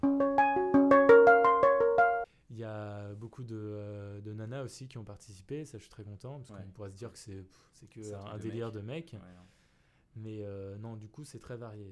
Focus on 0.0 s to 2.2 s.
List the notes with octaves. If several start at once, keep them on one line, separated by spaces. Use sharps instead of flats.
C#4
C#5
G#5
F#4
C#4
C#5
A#4
F5
C6
C#5
A#4
F5